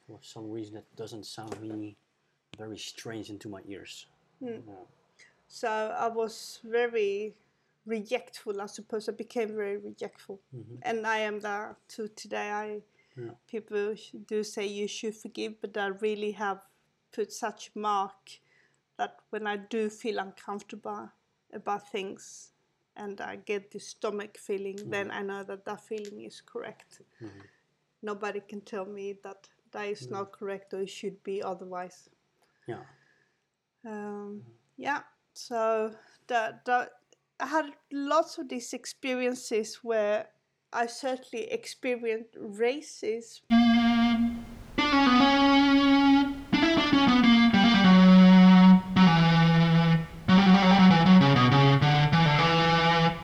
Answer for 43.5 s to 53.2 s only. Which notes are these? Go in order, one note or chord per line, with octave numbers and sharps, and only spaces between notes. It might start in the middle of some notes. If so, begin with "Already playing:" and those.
Already playing: A#3
D4
C#4
B3
C#4
D4
E4
D4
C#4
B3
A#3
G3
A#3
G3
F#3
F#3
E3
F#3
G3
F#3
G3
F#3
G3
F#3
E3
F#3
C#3
B2
C#3
D3
E3
D3
E3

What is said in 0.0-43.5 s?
For some reason, that doesn't sound really very strange into my ears. Hmm. No. So I was very rejectful. I suppose I became very rejectful, and I am that too today. I Yeah. people do say you should forgive, but I really have put such mark that when I do feel uncomfortable about things and I get this stomach feeling, mm-hmm. then I know that that feeling is correct. Mm-hmm. Nobody can tell me that that is not mm-hmm. correct or it should be otherwise. Yeah. Um, yeah, so that, that I had lots of these experiences where I certainly experienced racism.